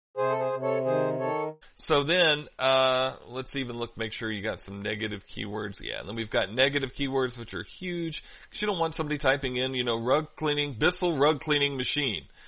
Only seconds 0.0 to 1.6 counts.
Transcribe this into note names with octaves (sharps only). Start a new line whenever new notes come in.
C3 G#4 C5
A4
G#4 C5
C3
A4 C#5
D#3 G#4 C5
D#3 A4 C#5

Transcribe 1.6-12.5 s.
So then, uh, let's even look, make sure you got some negative keywords. Yeah, and then we've got negative keywords, which are huge, because you don't want somebody typing in, you know, rug cleaning, Bissell rug cleaning machine.